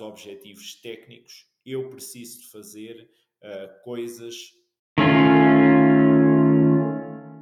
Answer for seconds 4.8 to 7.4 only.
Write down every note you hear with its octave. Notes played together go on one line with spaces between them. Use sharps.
D#3 A3 C#4 F4